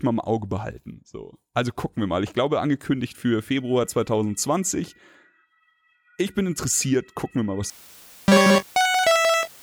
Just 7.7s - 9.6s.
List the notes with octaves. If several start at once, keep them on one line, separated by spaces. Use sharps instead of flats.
G3 C#5
F#5
E5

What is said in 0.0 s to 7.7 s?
mal im Auge behalten. So. Also gucken wir mal. Ich glaube, angekündigt für Februar 2020. Ich bin interessiert. Gucken wir mal, was